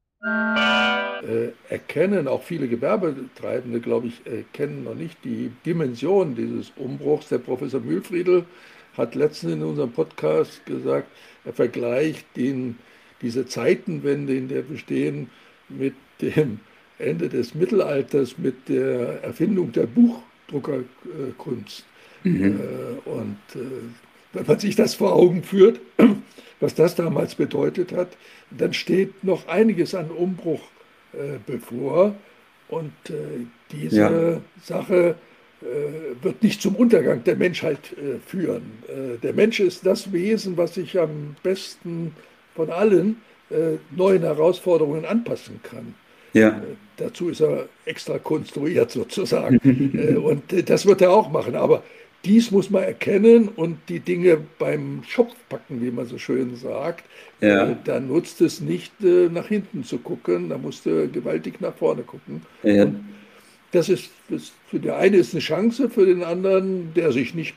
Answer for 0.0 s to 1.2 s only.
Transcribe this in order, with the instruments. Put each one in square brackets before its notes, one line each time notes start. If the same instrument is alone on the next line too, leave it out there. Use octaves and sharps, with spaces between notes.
[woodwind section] A3 D#5 F6 [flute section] G4 E5 G6
[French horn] B3 [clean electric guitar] D5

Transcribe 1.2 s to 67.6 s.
erkennen, auch viele Gewerbetreibende, glaube ich, kennen noch nicht die Dimension dieses Umbruchs. Der Professor Mühlfriedel hat letztens in unserem Podcast gesagt, er vergleicht den, diese Zeitenwende, in der wir stehen, mit dem Ende des Mittelalters, mit der Erfindung der Buchdruckerkunst. Mhm. Äh, und äh, wenn man sich das vor Augen führt, was das damals bedeutet hat, dann steht noch einiges an Umbruch äh, bevor. Und äh, diese ja. Sache äh, wird nicht zum Untergang der Menschheit führen. der Mensch ist das Wesen, was sich am besten von allen neuen Herausforderungen anpassen kann. Ja. dazu ist er extra konstruiert sozusagen. und das wird er auch machen. Aber dies muss man erkennen und die Dinge beim Schopf packen, wie man so schön sagt. Ja. Äh, da nutzt es nicht, äh, nach hinten zu gucken, da musst du gewaltig nach vorne gucken. Ja. das ist, das für den einen ist eine Chance, für den anderen, der sich nicht